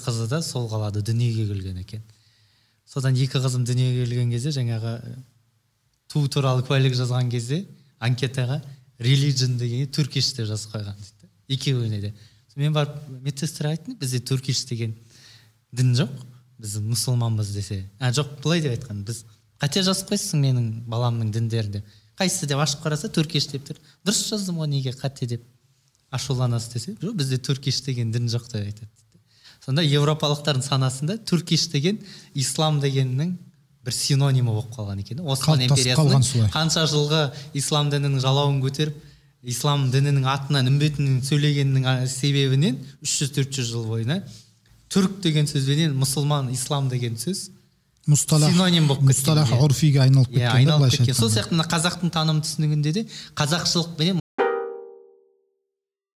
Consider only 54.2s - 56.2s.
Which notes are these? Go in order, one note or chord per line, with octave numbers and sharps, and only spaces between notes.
G4 G#4 A#4 B4 G5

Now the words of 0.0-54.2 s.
қызы да сол қалада дүниеге келген екен. Содан екі қызым дүниеге келген кезде жаңағы туу туралы куәлік жазған кезде анкетаға релиджн деген туркиш деп жазып қойған дейді. Да. екеуіне де. Мен барып медсестра айттым бізде туркиш деген дін жоқ. Біз мұсылманбыз десе. А жоқ былай деп айтқан біз қате жазып қойсың менің баламның діндерін деп. Қайсысы деп ашып қараса туркиш деп тұр. Дұрыс жаздым ғой неге қате деп. Ашуланасыз десе жоқ бізде туркиш деген дін жоқ деп айтады сонда еуропалықтардың санасында туркиш деген ислам дегеннің бір синонимі болып қалған екен. Осман империясының қанша жылғы ислам дінінің жалауын көтеріп ислам дінінің атынан үмбетінен сөйлегенінің а, себебінен 300-400 жыл бойына түрік деген сөзбенен мұсылман ислам деген сөз мұсталах Синоним болып кеткен, мұсталах ғұрфиге айналып кеткен айналып кеткен сол сияқты мына қазақтың таным түсінігінде де қазақшылық пенен